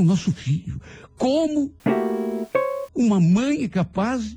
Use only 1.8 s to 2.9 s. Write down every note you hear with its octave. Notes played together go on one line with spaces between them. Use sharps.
A3 A#3 D4 E4 F#4 G4
C5 C#5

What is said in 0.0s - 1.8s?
nosso filho. Como